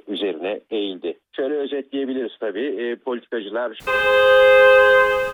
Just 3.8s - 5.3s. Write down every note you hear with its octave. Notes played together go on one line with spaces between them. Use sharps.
G#4 C5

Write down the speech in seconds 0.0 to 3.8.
üzerine eğildi. Şöyle özetleyebiliriz tabii e, politikacılar